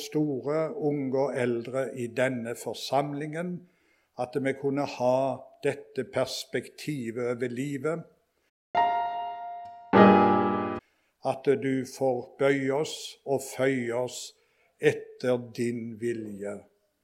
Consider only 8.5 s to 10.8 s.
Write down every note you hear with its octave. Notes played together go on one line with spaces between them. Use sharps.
F5 A#5
G2 A#2 G#4 D#5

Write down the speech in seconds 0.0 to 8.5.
store, unge og eldre, i denne forsamlingen, at vi kunne ha dette perspektivet over livet,